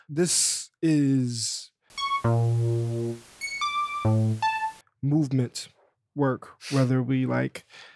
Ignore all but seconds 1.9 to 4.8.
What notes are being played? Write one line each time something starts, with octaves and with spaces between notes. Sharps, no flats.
C#6
A#2
C#7
D6
A2
A5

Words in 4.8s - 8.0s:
movement work, whether we like